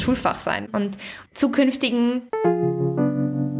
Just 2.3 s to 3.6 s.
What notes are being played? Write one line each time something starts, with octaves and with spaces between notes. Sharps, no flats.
A4
F3 F4 G#4
C#3
C#3
F#3 B3 D4
C#3
C#3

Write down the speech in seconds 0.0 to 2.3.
Schulfach sein. Und zukünftigen,